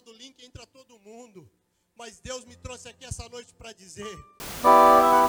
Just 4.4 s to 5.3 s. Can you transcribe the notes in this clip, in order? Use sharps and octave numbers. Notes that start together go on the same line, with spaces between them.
B3 E4 G4 D5
E5
F#5